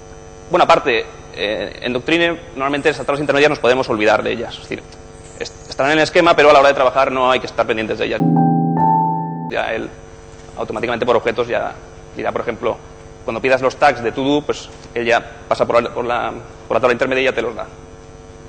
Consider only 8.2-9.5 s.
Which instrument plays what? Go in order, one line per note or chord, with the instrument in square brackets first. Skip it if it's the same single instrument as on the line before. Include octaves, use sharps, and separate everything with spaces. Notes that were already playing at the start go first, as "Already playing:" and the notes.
Already playing: [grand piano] C#3 E3 B3 D4 G5
G5
A5
G5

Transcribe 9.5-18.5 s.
Ya él automáticamente por objetos ya dirá, por ejemplo, cuando pidas los tags de to-do, pues él ya pasa por la, por, la, por la tabla intermedia y ya te los da.